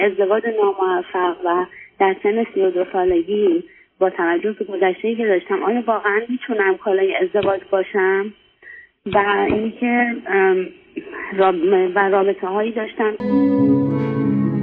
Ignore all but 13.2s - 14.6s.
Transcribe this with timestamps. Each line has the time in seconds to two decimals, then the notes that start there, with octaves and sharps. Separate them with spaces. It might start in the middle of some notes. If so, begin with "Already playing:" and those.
Already playing: G#3 B3
13.29 C#4
13.58 C#3
13.87 A3 E4
14.15 C#3
14.29 G#3
14.44 E3